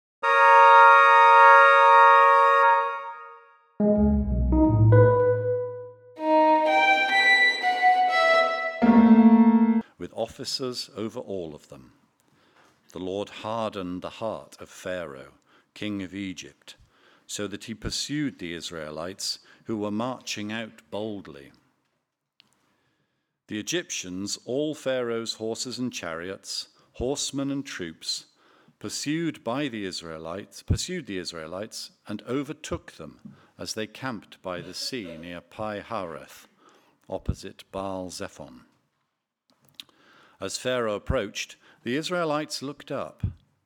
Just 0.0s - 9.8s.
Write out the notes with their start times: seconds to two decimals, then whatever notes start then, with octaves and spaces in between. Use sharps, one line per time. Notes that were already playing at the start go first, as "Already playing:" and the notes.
0.23 A#4 C#5 A#5 D#6
3.80 G#3
3.98 C#2
4.16 B1
4.31 B1
4.52 D#4
4.69 A2
4.92 B4
6.19 D#4
6.68 G5
7.11 B6
7.63 F#5
8.09 E5
8.82 A3 A#3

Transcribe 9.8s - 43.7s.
with officers over all of them. The Lord hardened the heart of Pharaoh, king of Egypt, so that he pursued the Israelites who were marching out boldly. The Egyptians, all Pharaoh's horses and chariots, horsemen and troops, pursued by the Israelites, pursued the Israelites and overtook them as they camped by the sea near Pi Hahiroth, opposite Baal Zephon. As Pharaoh approached, the Israelites looked up,